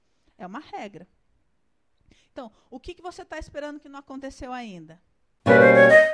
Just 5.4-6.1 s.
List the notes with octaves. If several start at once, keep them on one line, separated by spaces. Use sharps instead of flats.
B2 G3 A#3 C#4 B4
C5
C#5
D#5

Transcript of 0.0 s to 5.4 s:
É uma regra. Então, o que, que você está esperando que não aconteceu ainda?